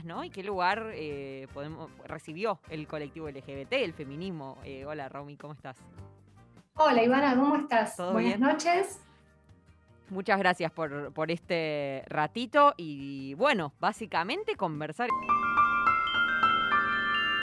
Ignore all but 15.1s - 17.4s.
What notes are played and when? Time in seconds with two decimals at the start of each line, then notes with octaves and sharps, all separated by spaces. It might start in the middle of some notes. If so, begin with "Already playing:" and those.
Already playing: C6
15.23 E7
15.29 D6
15.43 F6
15.57 D6
15.65 F6
15.87 E6 C7
16.07 G7
16.14 F6
16.28 G6
16.43 E6
16.50 C7
16.71 D6 A6
16.93 A6
17.14 F7